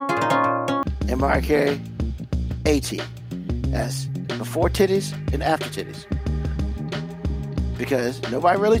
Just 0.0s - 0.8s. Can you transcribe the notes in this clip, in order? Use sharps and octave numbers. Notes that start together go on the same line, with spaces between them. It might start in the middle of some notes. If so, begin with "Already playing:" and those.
Already playing: C#4
F4 G#4
A#2 D#4
C#4 F4
A#2
C#4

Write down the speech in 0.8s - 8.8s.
and Mariah Carey, AT. That's before titties and after titties. Because nobody really